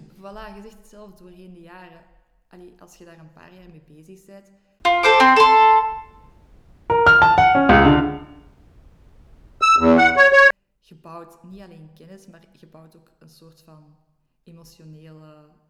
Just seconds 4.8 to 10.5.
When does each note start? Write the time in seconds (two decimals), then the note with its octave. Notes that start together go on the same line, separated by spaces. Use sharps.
4.85 F4
5.03 A4 C5 D6
5.20 C4 C6
5.36 A4 C6
6.90 A#4
7.06 F6
7.22 A5
7.38 F#5
7.55 C#4
7.69 C#2
7.85 D3
9.62 E6
9.78 E2
9.97 F#5
10.16 C#5
10.33 C#5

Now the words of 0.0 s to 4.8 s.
Voilà, je zegt het zelf doorheen de jaren. Allee, als je daar een paar jaar mee bezig bent,